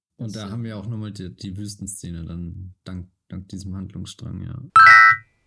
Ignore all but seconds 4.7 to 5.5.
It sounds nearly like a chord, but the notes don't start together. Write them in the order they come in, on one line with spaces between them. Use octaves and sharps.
E6 G6 F#6 B6 A#6